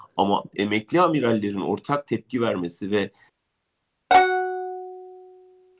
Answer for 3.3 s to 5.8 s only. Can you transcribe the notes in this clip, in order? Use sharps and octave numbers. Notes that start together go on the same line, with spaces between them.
F#4 F#5